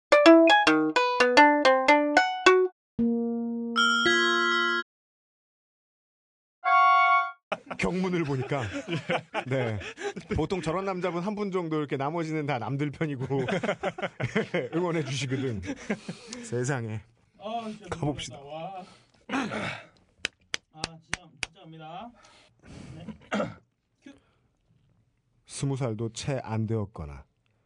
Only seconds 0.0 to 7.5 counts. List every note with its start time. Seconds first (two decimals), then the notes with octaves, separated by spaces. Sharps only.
0.12 D5
0.26 E4
0.50 G#5
0.67 D#3
0.96 B4
1.20 B3
1.37 D4
1.65 C4
1.88 D4
2.17 F#5
2.46 F#4
2.99 A#3
3.76 E6 F6 G7
4.06 F4 G#6 B6
4.52 E6
6.65 F5 F#5 C#6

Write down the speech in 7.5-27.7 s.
경문을 보니까. 네. 보통 저런 남자분 한 분 정도 이렇게 나머지는 다 남들 편이고 응원해 주시거든. 세상에. 아, 진짜 가봅시다. 와. 아, 진짜 진짜입니다. 스무 살도 채 안 되었거나